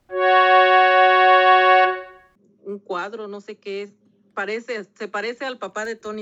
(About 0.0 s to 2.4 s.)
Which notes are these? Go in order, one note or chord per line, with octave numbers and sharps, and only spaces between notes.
F#4 C#5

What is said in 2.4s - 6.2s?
un cuadro, no sé qué es, parece, se parece al papá de Tony